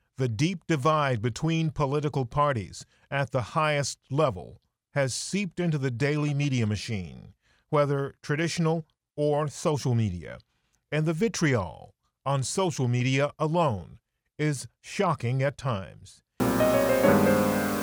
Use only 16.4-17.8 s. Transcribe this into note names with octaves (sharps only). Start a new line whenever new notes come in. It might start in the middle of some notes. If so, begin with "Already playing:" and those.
Already playing: B1 A#2 G3 C4
D#5
C#5
C5
G2 D#3 G#3 B3 D4 C#5
C5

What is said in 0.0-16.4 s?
the deep divide between political parties at the highest level has seeped into the daily media machine whether traditional or social media. And the vitriol on social media alone is shocking at times.